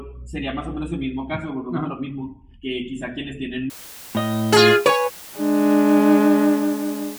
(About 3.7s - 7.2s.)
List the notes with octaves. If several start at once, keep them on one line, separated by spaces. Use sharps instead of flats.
A2 D#5
F4 G#4
B4 C#5 G#5
G#3 D4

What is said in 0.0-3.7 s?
sería más o menos el mismo caso, volvemos a lo mismo, que quizá quienes tienen